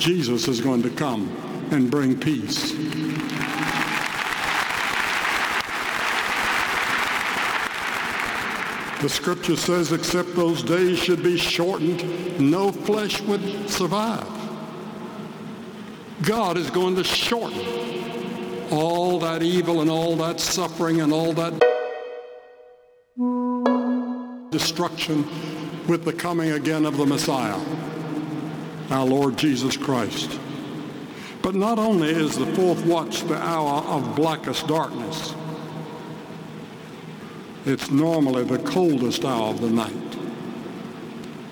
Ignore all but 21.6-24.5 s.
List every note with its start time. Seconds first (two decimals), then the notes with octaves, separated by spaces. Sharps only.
21.61 B4 D#5 F#5
23.16 B3
23.66 C#5